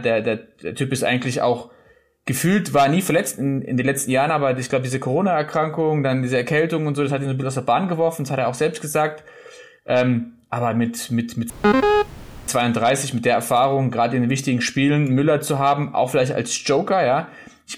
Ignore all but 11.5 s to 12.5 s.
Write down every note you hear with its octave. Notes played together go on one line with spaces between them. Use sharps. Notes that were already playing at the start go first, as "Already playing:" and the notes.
G#3
C4
G#4